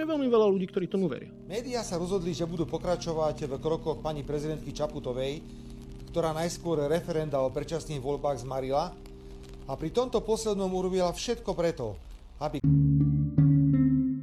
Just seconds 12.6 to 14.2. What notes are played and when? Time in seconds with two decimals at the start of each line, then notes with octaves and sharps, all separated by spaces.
12.63 D2 D3 C#4
13.00 D4
13.37 D2 D3 C#4
13.73 C4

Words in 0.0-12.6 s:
je veľmi veľa ľudí, ktorí tomu veria. Média sa rozhodli, že budú pokračovať v krokoch pani prezidentky Čaputovej, ktorá najskôr referenda o predčasných voľbách zmarila a pri tomto poslednom urobila všetko preto, aby